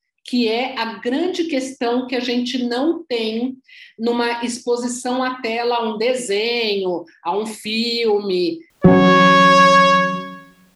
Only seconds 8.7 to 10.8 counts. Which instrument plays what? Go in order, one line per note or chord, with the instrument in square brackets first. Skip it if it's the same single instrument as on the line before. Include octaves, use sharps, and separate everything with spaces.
[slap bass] E3 C#4 [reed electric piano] F#3 [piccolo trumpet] C#5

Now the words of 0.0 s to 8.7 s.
que é a grande questão que a gente não tem numa exposição à tela, a um desenho, a um filme.